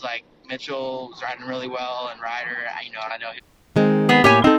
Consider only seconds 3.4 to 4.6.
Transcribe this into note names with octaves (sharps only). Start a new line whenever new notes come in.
D#3 G#3 C4
B3 G#4
A2 A#3 G4 C#5 G#5
C4 D#4 A4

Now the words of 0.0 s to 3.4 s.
Like Mitchell was riding really well, and Ryder, I, you know, and I know he